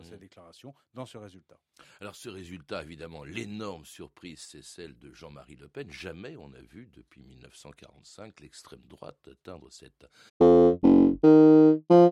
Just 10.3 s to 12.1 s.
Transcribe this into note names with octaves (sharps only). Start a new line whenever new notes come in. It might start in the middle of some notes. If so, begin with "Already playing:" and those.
F2
F#1
D#3
F3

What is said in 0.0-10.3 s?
sa déclaration, dans ce résultat. Alors ce résultat, évidemment, l'énorme surprise, c'est celle de Jean-Marie Le Pen. Jamais on a vu depuis 1945 l'extrême droite atteindre cette